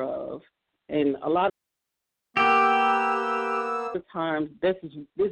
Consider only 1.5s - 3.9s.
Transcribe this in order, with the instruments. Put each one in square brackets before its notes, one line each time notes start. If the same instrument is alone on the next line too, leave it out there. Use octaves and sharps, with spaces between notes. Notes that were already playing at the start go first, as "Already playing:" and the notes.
[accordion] A#3 B3 E6 [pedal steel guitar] G4